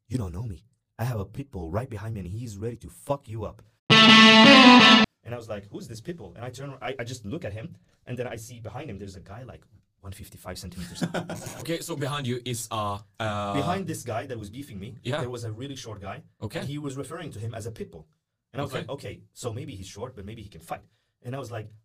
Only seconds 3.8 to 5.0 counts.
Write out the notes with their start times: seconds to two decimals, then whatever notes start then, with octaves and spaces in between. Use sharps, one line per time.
3.91 A3
4.09 A3
4.45 C#4
4.53 C4
4.63 B3
4.80 A3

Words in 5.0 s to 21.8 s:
And I was like, who's this pit bull? And I turn, I, I just look at him and then I see behind him, there's a guy like 155 centimeters. Okay, so behind you is uh, uh behind this guy that was beefing me, Yeah. there was a really short guy. Okay. And he was referring to him as a pit bull. And I was Okay. like, okay, so maybe he's short, but maybe he can fight. And I was like,